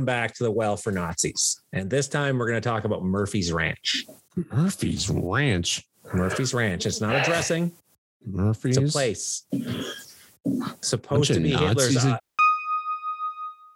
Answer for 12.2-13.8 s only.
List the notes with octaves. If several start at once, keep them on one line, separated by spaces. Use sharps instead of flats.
D#6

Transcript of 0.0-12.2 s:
back to the well for Nazis. And this time we're going to talk about Murphy's Ranch. Murphy's Ranch. Murphy's Ranch. It's not a dressing, Murphy's it's a place. Supposed of to be Hitler's. Nazis